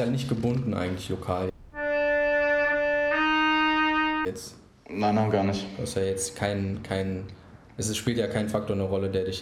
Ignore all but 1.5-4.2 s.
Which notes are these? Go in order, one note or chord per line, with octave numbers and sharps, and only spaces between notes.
D4
D4
D#4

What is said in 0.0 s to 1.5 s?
ja nicht gebunden eigentlich lokal